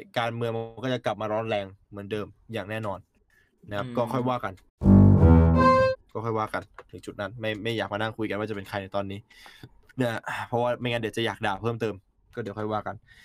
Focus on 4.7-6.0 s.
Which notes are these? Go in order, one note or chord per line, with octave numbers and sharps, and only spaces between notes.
G1
E2
C5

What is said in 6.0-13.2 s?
ก็ค่อยว่ากันถึงจุดนั้น ไม่ไม่อยากมานั่งคุยกันว่าจะเป็นใครในตอนนี้เนี่ยเพราะว่าไม่งั้นเดี๋ยวจะอยากด่าเพิ่มเติมก็เดี๋ยวค่อยว่ากัน